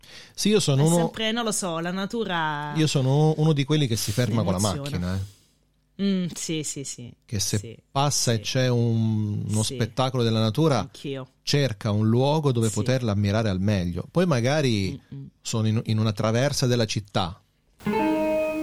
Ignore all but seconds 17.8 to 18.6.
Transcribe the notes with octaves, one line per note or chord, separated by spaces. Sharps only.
G#3
A4
D#4